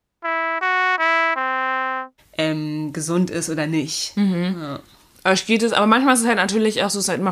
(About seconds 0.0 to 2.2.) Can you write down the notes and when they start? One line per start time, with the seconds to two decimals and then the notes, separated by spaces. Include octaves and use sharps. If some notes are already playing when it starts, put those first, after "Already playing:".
0.24 E4
0.61 F#4
0.98 E4
1.36 C4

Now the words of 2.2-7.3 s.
ähm, gesund ist oder nicht. Ja. Aber geht es, aber manchmal ist es halt natürlich auch so, es ist halt immer